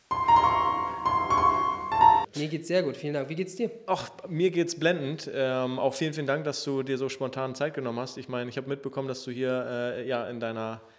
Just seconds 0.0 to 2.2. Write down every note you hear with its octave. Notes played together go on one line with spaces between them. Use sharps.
C6
A#5
C6
C#6
C6
C#6
C6
A5
A#5